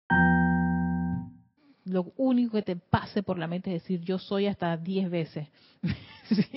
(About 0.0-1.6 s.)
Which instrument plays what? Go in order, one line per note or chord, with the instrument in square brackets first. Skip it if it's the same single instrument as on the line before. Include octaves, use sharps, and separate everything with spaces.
[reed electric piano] E2 F3 B3 G5 A#5 G6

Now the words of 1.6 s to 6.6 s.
lo único que te pase por la mente es decir yo soy hasta diez veces.